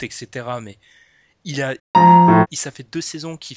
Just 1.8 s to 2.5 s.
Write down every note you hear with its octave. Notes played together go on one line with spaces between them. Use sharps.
F3 A#5
A2